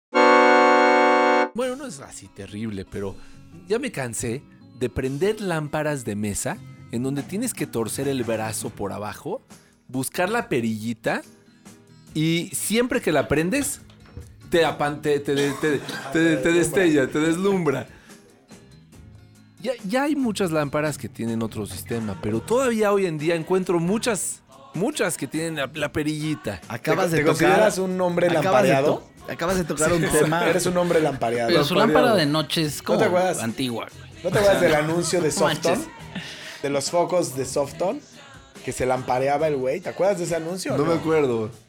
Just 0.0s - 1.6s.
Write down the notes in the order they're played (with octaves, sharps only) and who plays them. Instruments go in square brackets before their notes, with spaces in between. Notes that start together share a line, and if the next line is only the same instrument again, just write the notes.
[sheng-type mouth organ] B3 D4 F#4 C5 C#6 F6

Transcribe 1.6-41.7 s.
Bueno, no es así terrible, pero ya me cansé de prender lámparas de mesa en donde tienes que torcer el brazo por abajo, buscar la perillita y siempre que la prendes, te, apan- te, te, te- te- te- te destella, te deslumbra. Ya, ya hay muchas lámparas que tienen otro sistema, pero todavía hoy en día encuentro muchas, muchas que tienen la, la perillita. Acabas ¿Te de tocar. consideras un hombre acabas de lampareado? to- Acabas de tocar un tema. Eres un hombre lampareado. Pero su lámpara de noche es como te acuerdas? antigua. ¿No te acuerdas del anuncio de Softon? De los focos de Softon. Que se lampareaba el güey. ¿Te acuerdas de ese anuncio? No me acuerdo.